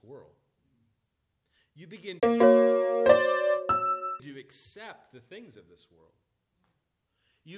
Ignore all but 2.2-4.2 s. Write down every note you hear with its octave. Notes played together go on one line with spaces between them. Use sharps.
A#3
A#3 F#4 C#5
C5 D5
E6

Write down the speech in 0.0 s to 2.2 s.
world. You begin